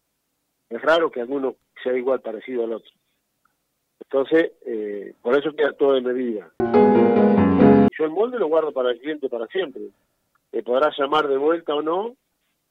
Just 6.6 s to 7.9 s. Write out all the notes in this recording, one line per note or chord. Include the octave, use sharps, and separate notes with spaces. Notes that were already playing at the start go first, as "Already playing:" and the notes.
Already playing: A#2 F#4
G#3 B3 G#4
A#2 A#4
G#3 B3
F#2
C#3 G#3 B3